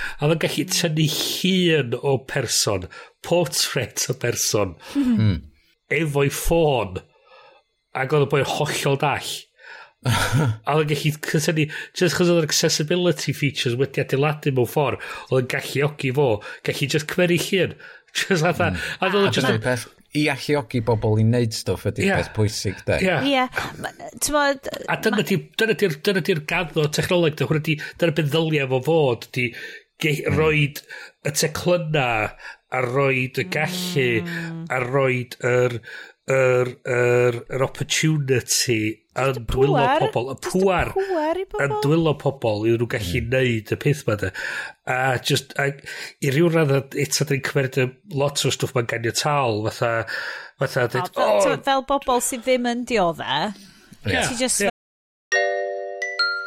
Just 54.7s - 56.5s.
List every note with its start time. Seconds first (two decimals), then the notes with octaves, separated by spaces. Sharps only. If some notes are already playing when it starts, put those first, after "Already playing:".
55.32 G4 B4 D5 F5 A#6
56.02 B6
56.19 F6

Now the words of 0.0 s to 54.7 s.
A mae'n gallu tynnu hun o person, portrait o person, mm. efo'i ffôn, ac oedd y boi'n hollol dall. a oedd yn gallu cysynu, just chos oedd yr accessibility features wedi adeiladu mewn ffordd, oedd yn galluogi fo, gallu just cymeru llun. Just like that. Mm. A oedd just i alluogi bobl i wneud stwff ydy'r yeah. peth pwysig de. Ie. Yeah. Yeah. A dyna di'r dyna di'r gaddo technoleg, dyna di, dyna beth beddylia fo fod, di mm. roed y teclynna, a roed y gallu, a roed yr yr, yr, yr opportunity a dwylo pobl, y pŵar yn dwylo pobl i nhw gallu mm. mm. neud y peth yma a just a, i ryw radd eto dyn ni'n y lot o stwff mae'n ganio tal fatha fatha dweud, oh, fel, oh. fel bobl sydd ddim yn diodda Yeah. Ti just yeah.